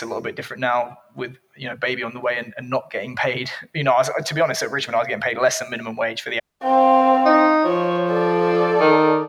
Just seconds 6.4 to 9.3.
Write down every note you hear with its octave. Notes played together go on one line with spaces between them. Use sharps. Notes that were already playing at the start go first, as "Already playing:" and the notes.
C4 F5
D#4
F3 C#5
A4 D5
D#3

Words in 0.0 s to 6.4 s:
a little bit different now with you know baby on the way and, and not getting paid. You know, was, to be honest, at Richmond I was getting paid less than minimum wage for the